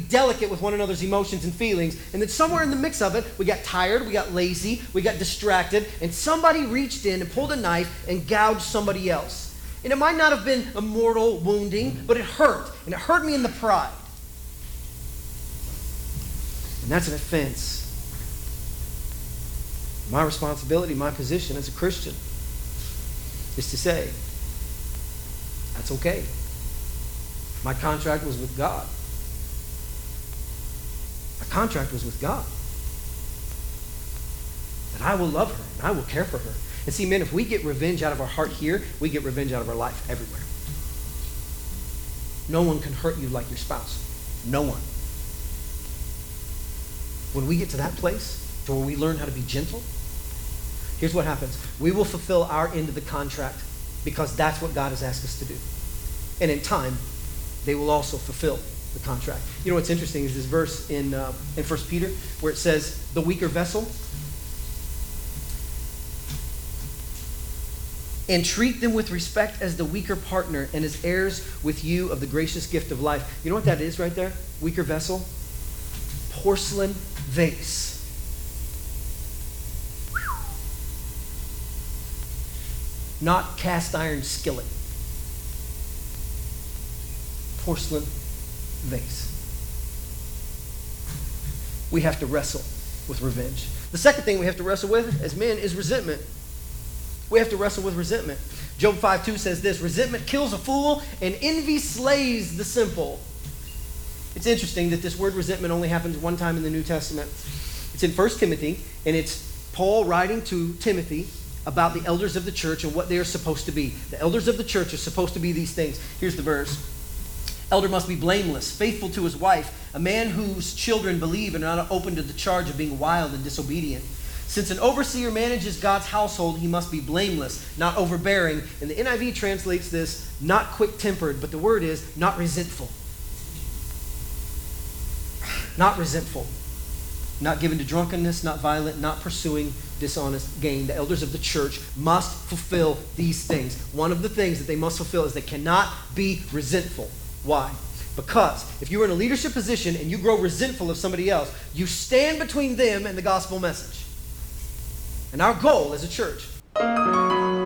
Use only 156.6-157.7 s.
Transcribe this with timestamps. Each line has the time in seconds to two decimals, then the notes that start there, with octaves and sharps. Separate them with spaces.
156.76 D#5
156.80 A#3 F5
156.96 D#6
157.05 F#3
157.13 C#6
157.30 F#3 B5